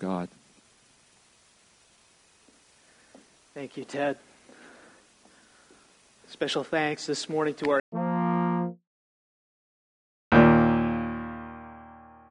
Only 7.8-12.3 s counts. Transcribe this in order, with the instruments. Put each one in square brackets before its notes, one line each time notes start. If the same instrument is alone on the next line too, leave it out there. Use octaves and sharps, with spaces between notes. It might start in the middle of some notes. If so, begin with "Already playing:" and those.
[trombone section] F3 A#3
[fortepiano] D#2 A#2